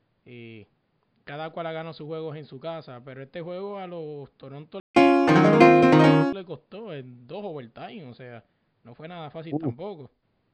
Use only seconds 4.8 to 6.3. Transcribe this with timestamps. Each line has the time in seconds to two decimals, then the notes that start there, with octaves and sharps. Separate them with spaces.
4.96 C#4 F4
5.27 D#3 F3
5.36 F#3
5.44 G#3
5.53 A#3
5.60 C4 F4
5.82 C4
5.92 D#3
5.99 D#4
6.04 C#4